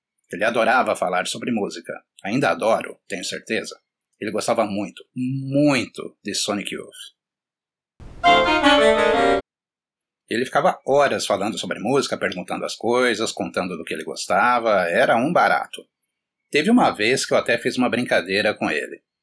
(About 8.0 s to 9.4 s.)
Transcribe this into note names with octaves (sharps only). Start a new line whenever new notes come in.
D2 E3 C4 C5 F5
D#4 F4
C#4 D4
A3 A4 D5
G#3 A3 D4 A4 A#4 D#5
B2 G3 A#3 C#4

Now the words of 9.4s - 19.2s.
Ele ficava horas falando sobre música, perguntando as coisas, contando do que ele gostava, era um barato. Teve uma vez que eu até fiz uma brincadeira com ele.